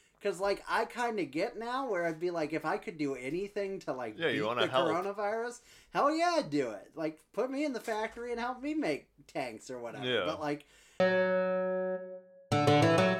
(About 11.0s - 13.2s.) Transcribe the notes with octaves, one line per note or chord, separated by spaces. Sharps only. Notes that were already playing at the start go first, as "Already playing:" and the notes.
Already playing: F#3
D3
D3
E3
F#3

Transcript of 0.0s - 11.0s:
Cause like I kind of get now where I'd be like, if I could do anything to like Yeah, beat the help. coronavirus, hell yeah, I'd do it. Like put me in the factory and help me make tanks or whatever. Yeah. But like,